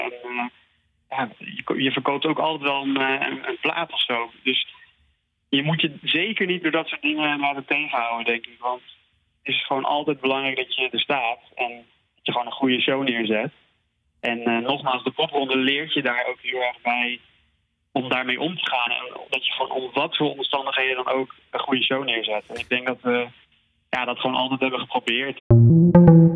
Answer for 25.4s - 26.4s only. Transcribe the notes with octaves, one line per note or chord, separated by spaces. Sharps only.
A#2
E3
F3
F3
E3